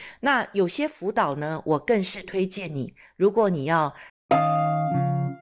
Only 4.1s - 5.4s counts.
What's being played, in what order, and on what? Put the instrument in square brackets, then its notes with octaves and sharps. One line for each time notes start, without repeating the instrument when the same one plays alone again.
[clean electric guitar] D#3 C#4 D#5 [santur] F5
[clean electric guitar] C#3 F3